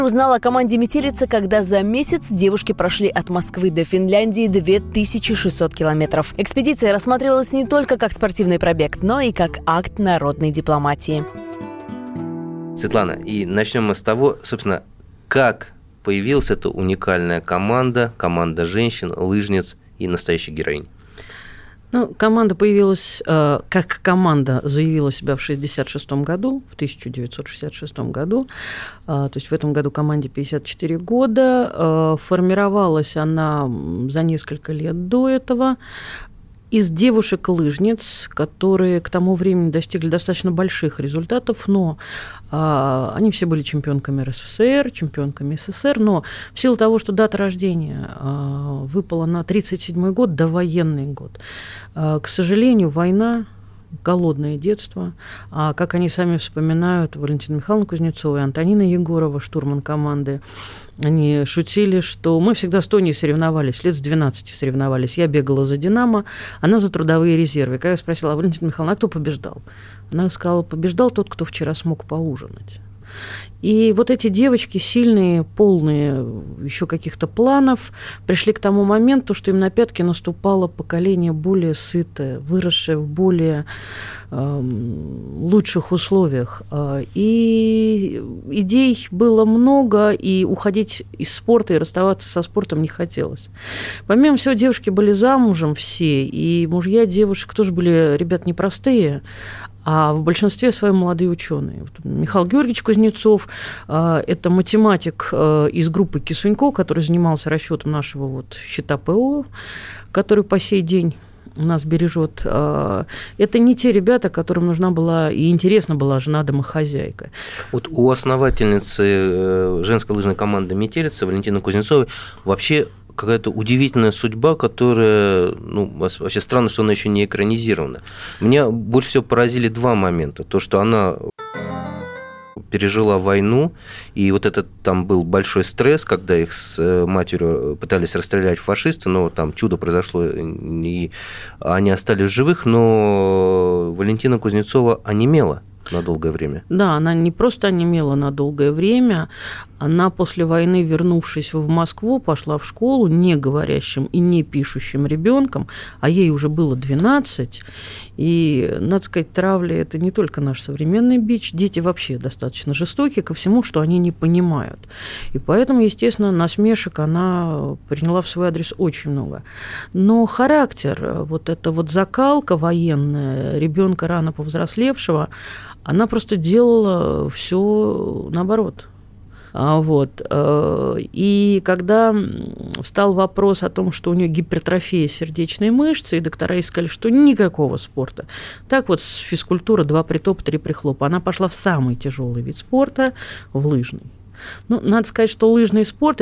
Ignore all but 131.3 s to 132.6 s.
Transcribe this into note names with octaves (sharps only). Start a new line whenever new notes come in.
A4
F2 C3 G#3 B4
C4
D4
B4
C5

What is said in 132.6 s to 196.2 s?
пережила войну, и вот этот там был большой стресс, когда их с э, матерью пытались расстрелять фашисты, но там чудо произошло, и они остались в живых, но Валентина Кузнецова онемела на долгое время. Да, она не просто онемела на долгое время, она после войны, вернувшись в Москву, пошла в школу не говорящим и не пишущим ребенком, а ей уже было 12. И, надо сказать, травля– это не только наш современный бич. Дети вообще достаточно жестоки ко всему, что они не понимают. И поэтому, естественно, насмешек она приняла в свой адрес очень много. Но характер, вот эта вот закалка военная ребенка рано повзрослевшего, она просто делала все наоборот. А, вот. Э, и когда встал вопрос о том, что у нее гипертрофия сердечной мышцы, и доктора ей сказали, что никакого спорта. Так вот, с физкультуры два притопа, три прихлопа. Она пошла в самый тяжелый вид спорта, в лыжный. Ну, надо сказать, что лыжный спорт–